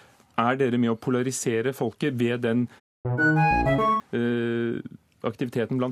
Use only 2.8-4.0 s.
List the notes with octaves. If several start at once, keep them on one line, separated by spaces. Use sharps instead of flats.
B2
D#3 F#6
G#5
A#1
C#3 E5
A3 C#6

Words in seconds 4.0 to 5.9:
uh, aktiviteten bl.a.